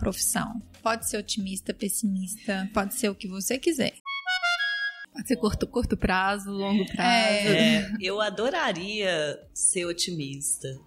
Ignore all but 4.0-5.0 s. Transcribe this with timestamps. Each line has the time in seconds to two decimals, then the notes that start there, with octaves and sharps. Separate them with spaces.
4.06 C#6
4.26 F#5
4.42 F5
4.59 G#6